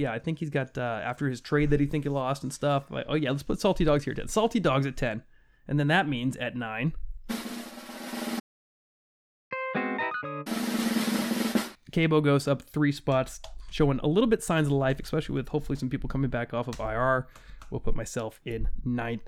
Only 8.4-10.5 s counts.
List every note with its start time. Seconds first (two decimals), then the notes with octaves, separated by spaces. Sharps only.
9.53 C5
9.75 G#3 B3 C4 F#4 C5
9.98 E4 G4 B4 D#5 A#5
10.11 D#6 F#6
10.23 D3 C#5 D#6